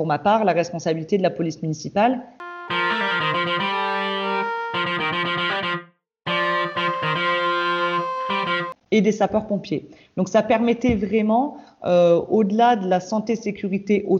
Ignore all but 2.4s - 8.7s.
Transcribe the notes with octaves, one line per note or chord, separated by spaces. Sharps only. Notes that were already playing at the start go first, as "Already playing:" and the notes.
Already playing: F4
F3 A#4
A3
G3
F3
D#3 C5
F3
F3
G3
A4
A#4
F3
F3
D#3
F3
F3
F3
G3
F3
F3 D5
F3 C5
D#3
F3
G3
F3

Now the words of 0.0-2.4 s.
pour ma part, la responsabilité de la police municipale